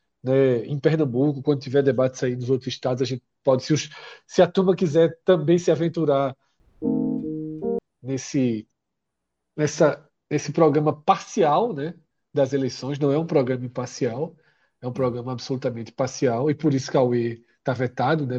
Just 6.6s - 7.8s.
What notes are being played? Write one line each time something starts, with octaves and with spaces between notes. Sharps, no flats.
D#3 A3 C4
D#3
G3 A#3